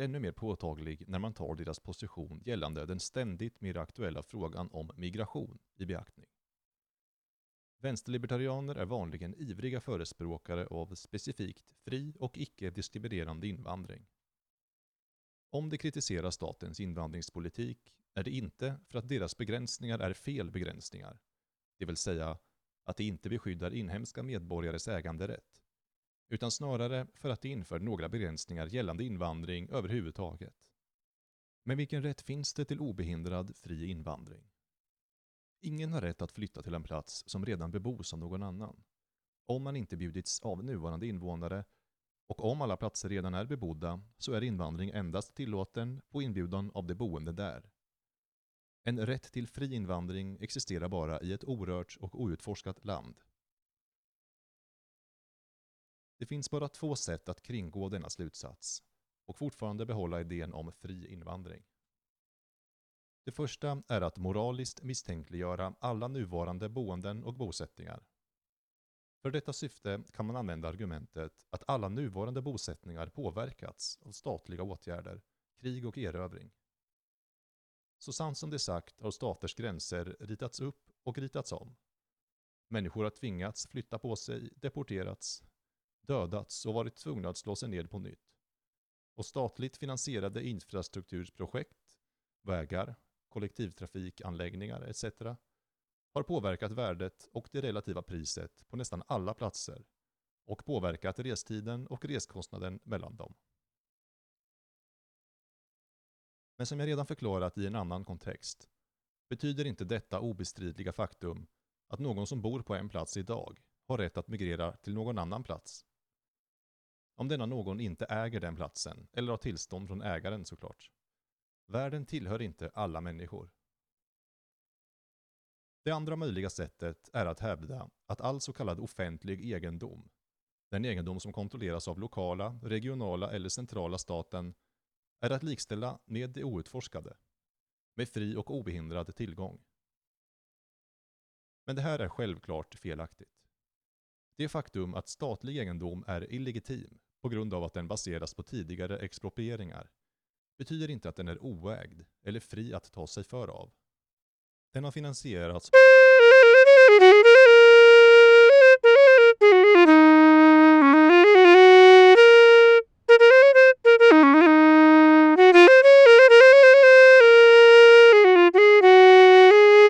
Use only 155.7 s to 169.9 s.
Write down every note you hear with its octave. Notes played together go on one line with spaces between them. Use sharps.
C5
A#4
C5
A#4
C5
C#5
C5
G#4
F#4
G#4
A#4
C5
A#4
C#5
C5
A#4
C#5
C5
A#4
G#4
F#4
G#4
F4
D#4
C#4
D#4
F4
G#4
F#4
F4
F#4
A#4
A#4
A#4
C5
C#5
C5
A#4
A#4
D#4
C#4
D#4
F4
D#4
F#4
F4
C5
C#5
A#4
C5
A#4
C5
C#5
C5
C#5
C5
A#4
G#4
F#4
F4
F#4
G#4
F#4
G#4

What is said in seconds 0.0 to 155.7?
ännu mer påtaglig när man tar deras position gällande den ständigt mer aktuella frågan om migration i beaktning. Vänsterlibertarianer är vanligen ivriga förespråkare av specifikt fri och icke-diskriminerande invandring. Om de kritiserar statens invandringspolitik är det inte för att deras begränsningar är fel begränsningar, det vill säga att de inte beskyddar inhemska medborgares äganderätt, utan snarare för att de inför några begränsningar gällande invandring överhuvudtaget. Men vilken rätt finns det till obehindrad fri invandring? Ingen har rätt att flytta till en plats som redan bebos av någon annan, om man inte bjudits av nuvarande invånare och om alla platser redan är bebodda så är invandring endast tillåten på inbjudan av de boende där. En rätt till fri invandring existerar bara i ett orört och outforskat land. Det finns bara två sätt att kringgå denna slutsats och fortfarande behålla idén om fri invandring. Det första är att moraliskt misstänkliggöra alla nuvarande boenden och bosättningar. För detta syfte kan man använda argumentet att alla nuvarande bosättningar påverkats av statliga åtgärder, krig och erövring. Så sant som det är sagt har staters gränser ritats upp och ritats om. Människor har tvingats flytta på sig, deporterats, dödats och varit tvungna att slå sig ned på nytt. Och statligt finansierade infrastrukturprojekt, vägar, kollektivtrafikanläggningar etc. har påverkat värdet och det relativa priset på nästan alla platser och påverkat restiden och reskostnaden mellan dem. Men som jag redan förklarat i en annan kontext betyder inte detta obestridliga faktum att någon som bor på en plats idag har rätt att migrera till någon annan plats. Om denna någon inte äger den platsen, eller har tillstånd från ägaren såklart. Världen tillhör inte alla människor. Det andra möjliga sättet är att hävda att all så kallad offentlig egendom, den egendom som kontrolleras av lokala, regionala eller centrala staten, är att likställa med det outforskade, med fri och obehindrad tillgång. Men det här är självklart felaktigt. Det faktum att statlig egendom är illegitim på grund av att den baseras på tidigare exproprieringar betyder inte att den är oägd eller fri att ta sig för av. Den har finansierats